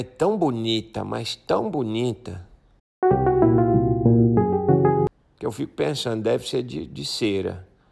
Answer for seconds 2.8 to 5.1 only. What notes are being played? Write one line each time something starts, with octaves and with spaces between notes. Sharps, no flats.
F#4
C2 G4
F#4
A#2 E4
F4
C2
A#2
F#2 G#4
G4
C#3 E3 F#4
G#4